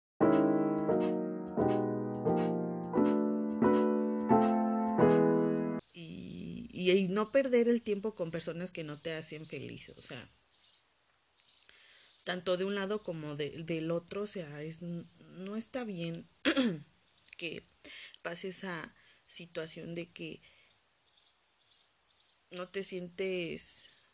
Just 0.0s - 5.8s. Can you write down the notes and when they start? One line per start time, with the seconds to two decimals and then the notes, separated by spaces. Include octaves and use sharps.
0.20 D#3 G#3 C#4 E4
0.89 F#3 A#3 D#4
1.57 B2 G#3 B3 D#4 G4
2.25 F3 A#3 D#4 G4
2.93 A3 D4 F#4 B4
3.62 A3 D4 F#4 B4
4.29 A3 C4 F4 A4
4.98 E3 G#3 B3 E4 G#4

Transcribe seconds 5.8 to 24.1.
y, y, no perder el tiempo con personas que no te hacen feliz, o sea, tanto de un lado como de, del otro, o sea, es, no está bien que pase esa situación de que no te sientes